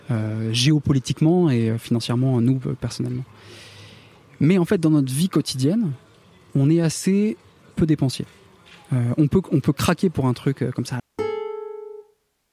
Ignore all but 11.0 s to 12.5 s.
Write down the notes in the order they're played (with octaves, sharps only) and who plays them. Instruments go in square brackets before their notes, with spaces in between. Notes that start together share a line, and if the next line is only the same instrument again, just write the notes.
[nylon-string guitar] G#4 A4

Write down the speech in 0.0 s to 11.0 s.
géopolitiquement et financièrement, nous, personnellement. Mais en fait, dans notre vie quotidienne, on est assez peu dépensier. Euh, on, peut, on peut craquer pour un truc euh, comme ça.